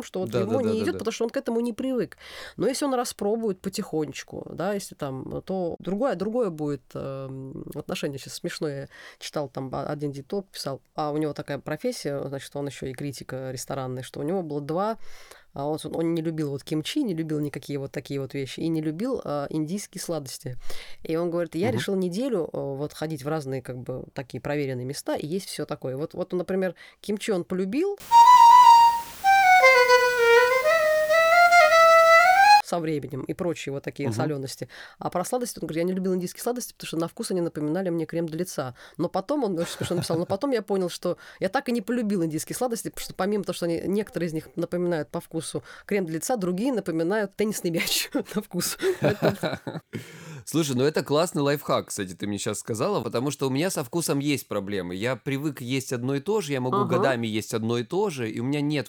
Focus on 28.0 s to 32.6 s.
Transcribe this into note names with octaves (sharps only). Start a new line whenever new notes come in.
A#5
B5
A#5
B5
A#5
G5
F#5
C5
B4
B4
B4
A#4
B4
C5
D#5
E5
D#5
D#5
E5
F5
F5
D#5
E5
F5
F#5
G5
G#5